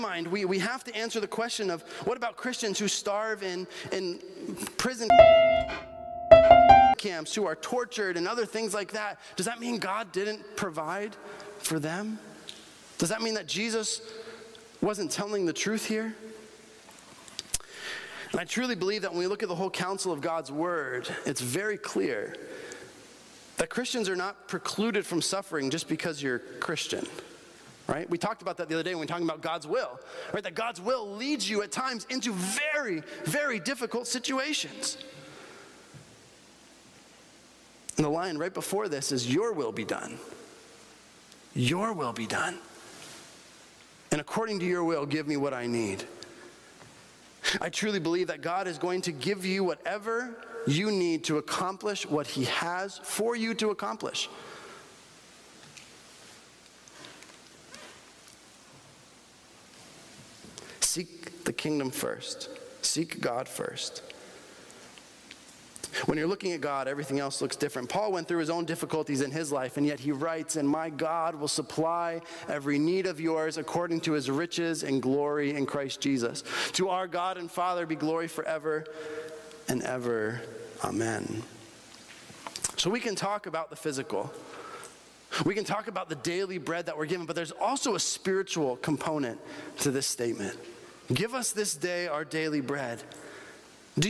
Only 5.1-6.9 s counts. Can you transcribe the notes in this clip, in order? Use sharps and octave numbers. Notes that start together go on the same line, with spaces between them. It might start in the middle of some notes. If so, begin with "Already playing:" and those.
Already playing: F5
E5
E5
F5
G5